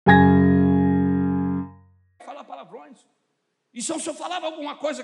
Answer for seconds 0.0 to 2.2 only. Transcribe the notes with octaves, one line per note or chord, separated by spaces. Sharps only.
F#2 C#3 G#5 G#6 A#6